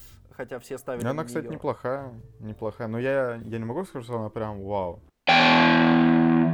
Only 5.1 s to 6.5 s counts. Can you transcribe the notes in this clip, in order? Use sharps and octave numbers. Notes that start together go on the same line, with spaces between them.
E2 G5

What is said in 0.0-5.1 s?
хотя все ставили Она, кстати, нее. неплохая, неплохая, но я, я не могу сказать, что она прям вау.